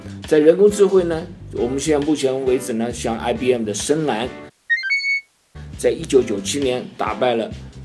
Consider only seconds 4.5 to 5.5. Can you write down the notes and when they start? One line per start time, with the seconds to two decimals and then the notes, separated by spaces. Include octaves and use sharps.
4.70 A#6
4.76 C7
4.83 G6
4.90 C#7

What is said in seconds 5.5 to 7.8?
在一九九七年打败了